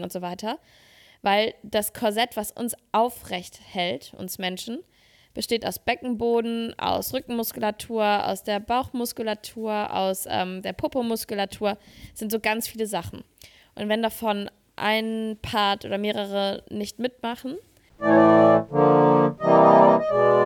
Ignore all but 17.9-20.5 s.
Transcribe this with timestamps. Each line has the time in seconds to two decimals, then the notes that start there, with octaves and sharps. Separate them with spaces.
18.01 A2 E3 A3 D5
18.09 C#5
18.16 D5
18.71 D3 F3 A#3
19.40 C3 E3 G3 A#3 D#5
19.63 D#5
19.81 D5
19.87 D#5
19.99 D#5
20.09 B2 G#3 D5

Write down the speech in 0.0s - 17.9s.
und so weiter. Weil das Korsett, was uns aufrecht hält, uns Menschen, besteht aus Beckenboden, aus Rückenmuskulatur, aus der Bauchmuskulatur, aus ähm, der Popomuskulatur. Es sind so ganz viele Sachen. Und wenn davon ein Part oder mehrere nicht mitmachen,